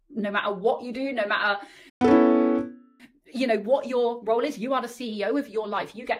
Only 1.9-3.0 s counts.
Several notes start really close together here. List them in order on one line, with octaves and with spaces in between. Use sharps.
B3 A4 C#4 E4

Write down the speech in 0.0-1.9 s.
No matter what you do, no matter